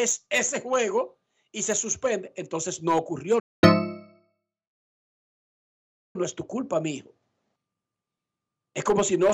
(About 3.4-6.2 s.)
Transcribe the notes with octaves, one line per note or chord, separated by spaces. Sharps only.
G#2 F3 D#5 E5 C#7 E7